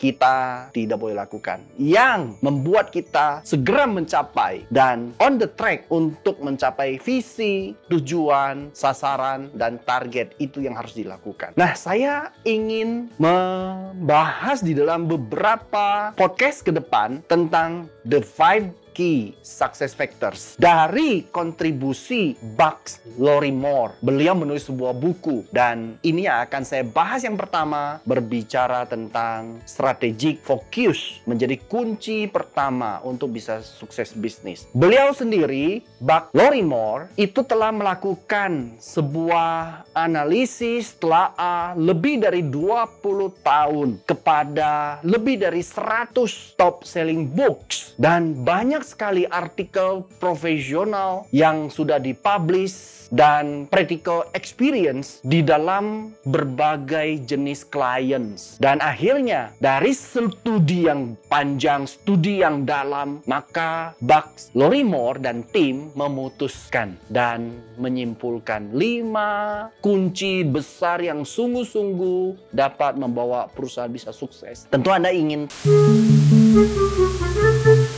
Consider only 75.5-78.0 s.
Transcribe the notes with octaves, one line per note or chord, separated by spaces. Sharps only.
D3 G#4
A3
D3
A3
C2 G#4
C2 G4
C2 F#4
C2 F4
G#4
C3 A4
C3 A4